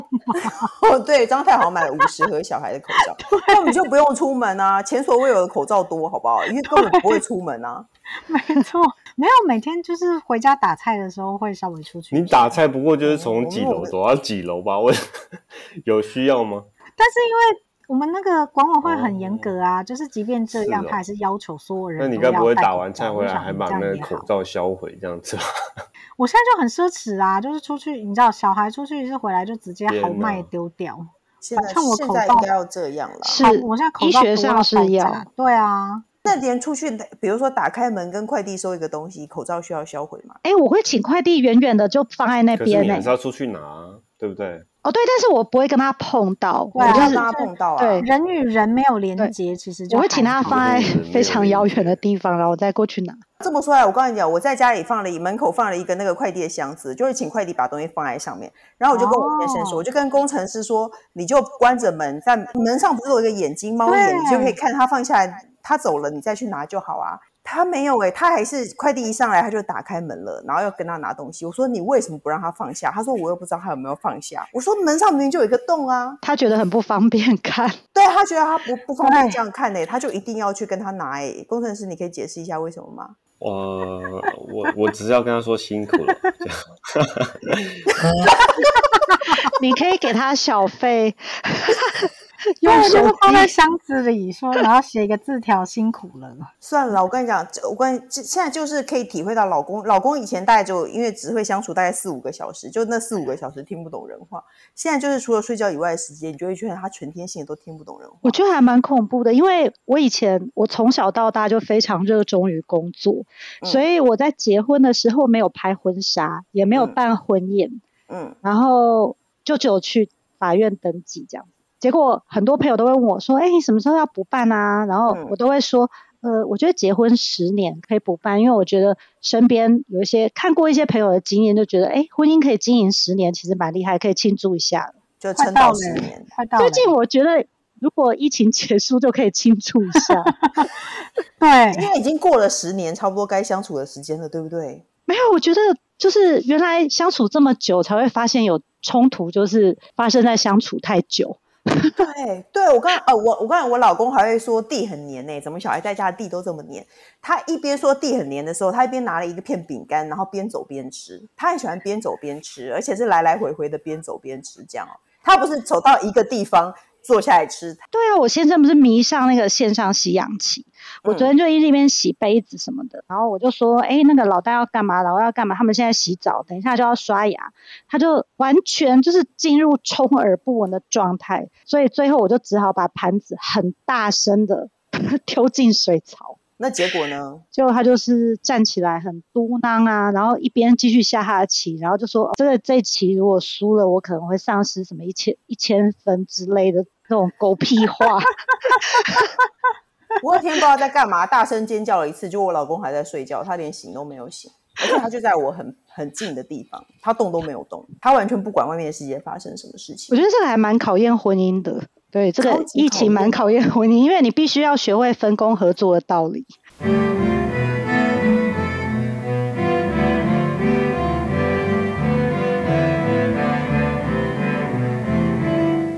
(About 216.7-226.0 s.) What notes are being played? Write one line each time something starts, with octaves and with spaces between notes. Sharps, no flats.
G2 D3 A3 G4
D2 C3 G3 F4
E2 B2 A3 B4
A2 E3 B3 A4
G2 E3 A3 B4
F2 C3 E3 A4
B2 A3
B2 B3
G2 E3 G3 B3 F4
D2 D3 G3 B3 E4
G2 D3 F3 A3 F4
D2 D3 G3 B3 G4
D2 C3 E3 F4
F2 D3 G3 B3 G4
G2 F3 A3
D2 D3 F3 B3
G2 F3 B3 F4
E2 D3 F3 B3 E4
A2 F3 B3
D2 D3 F3 B3 D4
D2 D3 F3 B3
D2 C3 E3 B3 C4
D2 D3 G3 B3
B2 A3
E2 C3 E3 A3 C4
G2 D3 F3 E4